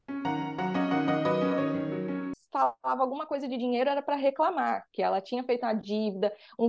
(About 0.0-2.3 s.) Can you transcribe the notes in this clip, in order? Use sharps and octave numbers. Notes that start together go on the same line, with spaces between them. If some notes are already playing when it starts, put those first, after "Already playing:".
C#4
D#3 F#5 A#5
D#3
F#3 F#5 A#5
C#4 D#5 F#5
D#3 D#5 F#5
D#3 D#5 F#5
F#3 B4 D#5
C#4
D#5
D#3 C#5
D#3
F#3
C#4